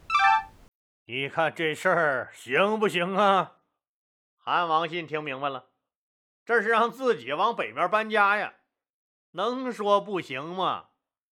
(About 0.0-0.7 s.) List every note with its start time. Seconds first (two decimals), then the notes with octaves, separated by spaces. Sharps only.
0.10 E6
0.15 D6
0.19 G5
0.24 A5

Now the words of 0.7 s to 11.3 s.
你看这事儿行不行啊？韩王信听明白了，这是让自己往北面搬家呀，能说不行吗？